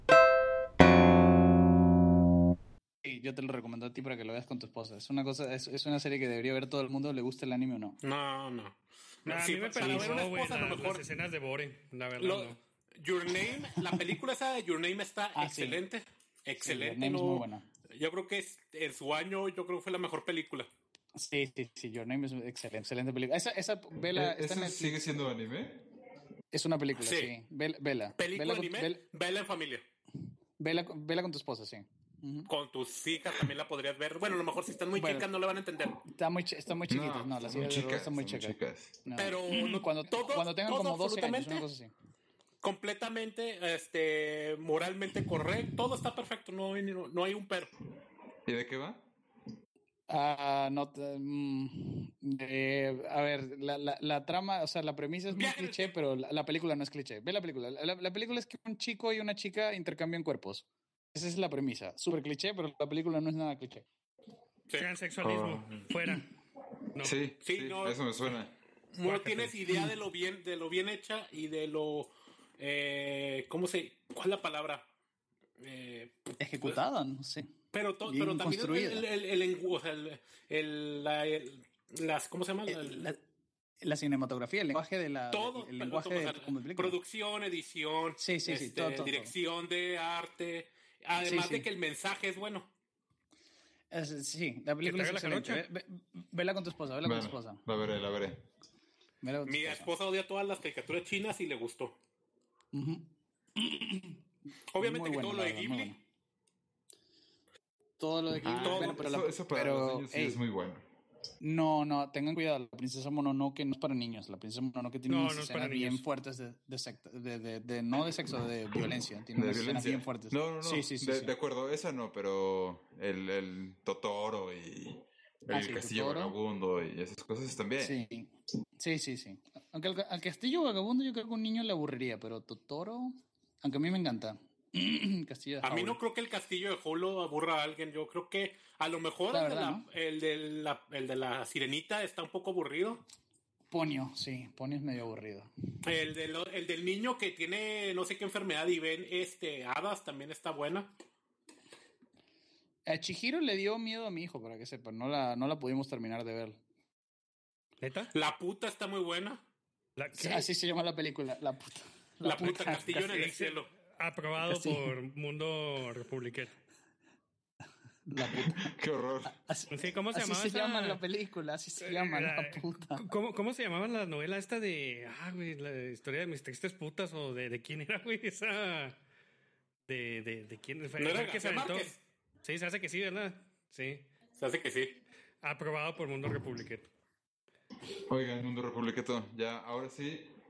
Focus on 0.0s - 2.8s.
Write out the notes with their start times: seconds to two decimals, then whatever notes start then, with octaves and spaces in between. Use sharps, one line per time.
0.09 C5 E5
0.80 F2 F#3 D4